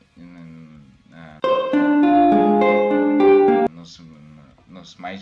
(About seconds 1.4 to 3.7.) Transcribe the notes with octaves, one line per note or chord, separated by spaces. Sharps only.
C5
D4
F4
G#3
C5
D4
G4
A#3